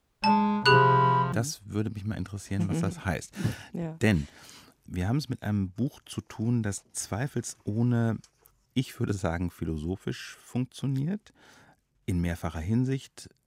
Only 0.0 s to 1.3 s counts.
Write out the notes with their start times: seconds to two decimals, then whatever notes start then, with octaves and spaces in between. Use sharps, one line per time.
0.24 G#3 A5
0.66 C3 F3 G4 G#4 B5 F#6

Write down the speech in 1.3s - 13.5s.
Das würde mich mal interessieren, was das heißt. Ja. Denn wir haben es mit einem Buch zu tun, das zweifelsohne ich würde sagen, philosophisch funktioniert, in mehrfacher Hinsicht.